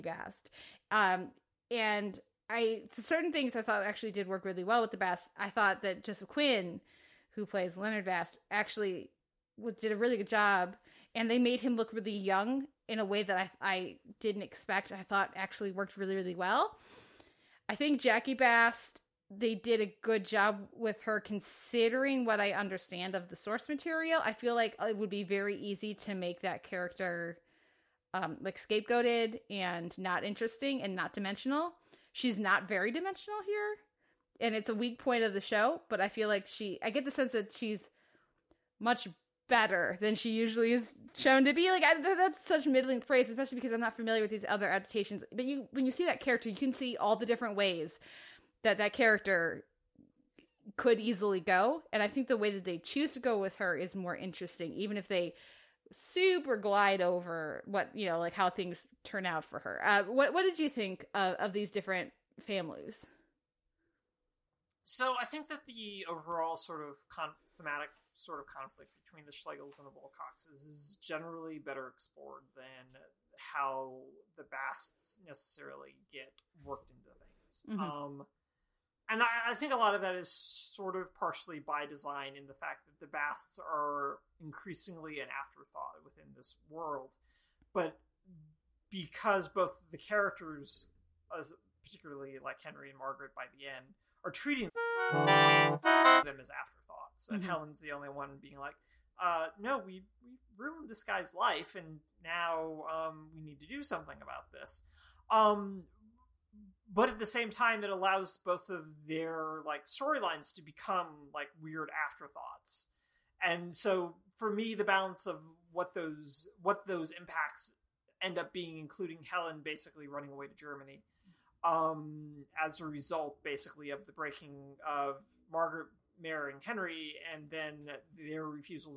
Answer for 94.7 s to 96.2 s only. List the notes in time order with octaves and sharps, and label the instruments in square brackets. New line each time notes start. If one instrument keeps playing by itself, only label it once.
[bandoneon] A#4
[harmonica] F#4
[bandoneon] D3 E3
[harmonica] G3 G4 D5
[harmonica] D#4 F#4 [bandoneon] E4 D#5
[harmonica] C4 C5 F#5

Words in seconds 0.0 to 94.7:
bast um and i certain things i thought actually did work really well with the bass i thought that joseph quinn who plays leonard bast actually did a really good job and they made him look really young in a way that i i didn't expect. I thought actually worked really really well. I think Jackie Bast, they did a good job with her considering what I understand of the source material. I feel like it would be very easy to make that character um like scapegoated and not interesting and not dimensional. She's not very dimensional here. And it's a weak point of the show, but I feel like she I get the sense that she's much better than she usually is shown to be. Like I, that's such middling praise, especially because I'm not familiar with these other adaptations. But you, when you see that character, you can see all the different ways that that character could easily go. And I think the way that they choose to go with her is more interesting, even if they super glide over what you know, like how things turn out for her. Uh, what what did you think of, of these different families? So I think that the overall sort of con- thematic sort of conflict between the Schlegels and the Wilcoxes is generally better explored than how the Basts necessarily get worked into the things. Mhm. Um, and I, I think a lot of that is sort of partially by design in the fact that the Basts are increasingly an afterthought within this world, but because both the characters, as particularly like Henry and Margaret by the end, are treating